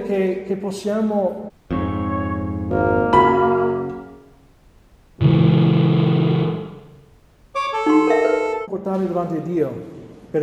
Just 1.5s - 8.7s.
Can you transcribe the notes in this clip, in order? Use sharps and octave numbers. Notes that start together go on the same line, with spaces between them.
F2 G#2 C#5
G#1 A#3
F#2 C#3 B5
A#2 C#3 E3 G#3
C#5 D6
A4
D#4 C6
A#4 E5
B4